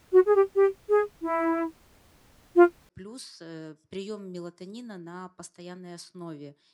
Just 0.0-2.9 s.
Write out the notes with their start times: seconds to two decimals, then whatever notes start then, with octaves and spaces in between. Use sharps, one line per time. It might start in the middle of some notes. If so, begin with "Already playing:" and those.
0.12 F#4
0.26 G#4
0.34 G4
0.55 G4
0.89 G#4
1.23 E4
2.55 F4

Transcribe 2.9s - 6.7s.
плюс э, прием мелатонина на постоянной основе?